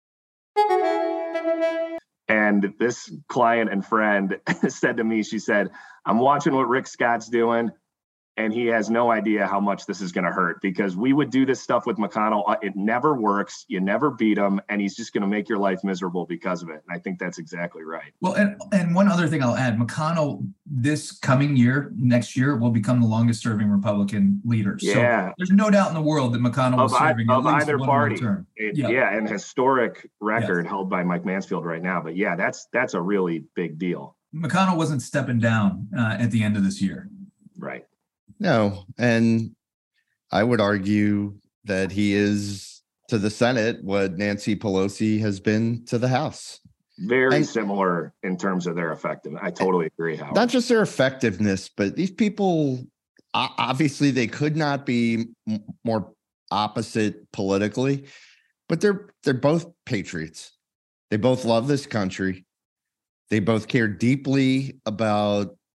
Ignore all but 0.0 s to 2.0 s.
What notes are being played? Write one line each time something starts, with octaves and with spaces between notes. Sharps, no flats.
G#4
F#4
E4
E4
E4
E4